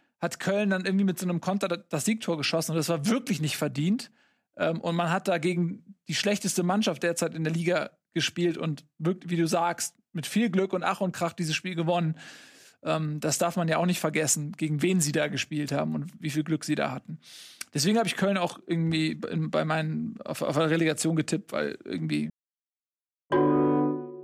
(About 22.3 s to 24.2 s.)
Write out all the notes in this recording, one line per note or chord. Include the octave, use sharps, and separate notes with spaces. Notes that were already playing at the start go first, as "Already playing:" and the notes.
D3 B3 F4 F#4 C#5